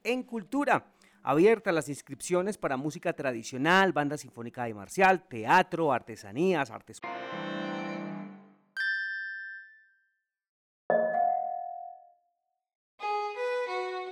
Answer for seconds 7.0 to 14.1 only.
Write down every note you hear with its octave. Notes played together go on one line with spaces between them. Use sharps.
C3 C4 D4 F4 A#4
G2 D3 E3 A3
G6 A6
D#5
F5 F#5
G#4
B4
F#4